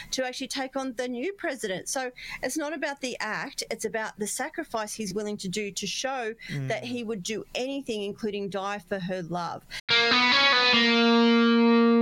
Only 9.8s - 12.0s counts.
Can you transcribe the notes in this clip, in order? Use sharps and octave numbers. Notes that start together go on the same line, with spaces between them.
A#3
B3
C#4
B3
A#3